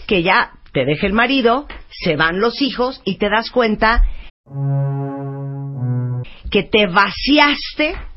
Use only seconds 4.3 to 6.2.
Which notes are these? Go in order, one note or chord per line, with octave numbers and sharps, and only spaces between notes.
C#3
B2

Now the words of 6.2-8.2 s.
que te vaciaste